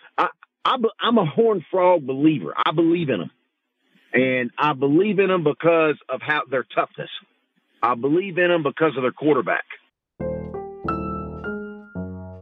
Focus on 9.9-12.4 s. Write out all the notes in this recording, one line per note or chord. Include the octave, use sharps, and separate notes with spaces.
D#1 C5
G4
D#1 C2 E6
G#3 F6
F#2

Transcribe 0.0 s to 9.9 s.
I, I, I'm a horn frog believer. I believe in them, and I believe in them because of how their toughness. I believe in them because of their quarterback,